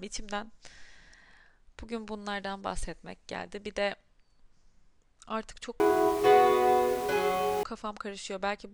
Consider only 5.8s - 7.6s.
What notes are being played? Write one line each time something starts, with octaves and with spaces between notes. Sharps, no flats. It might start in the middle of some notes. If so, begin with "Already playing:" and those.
Already playing: F#3 E4 G#4
G#3 B3 F#4
F#3 C#4 G#4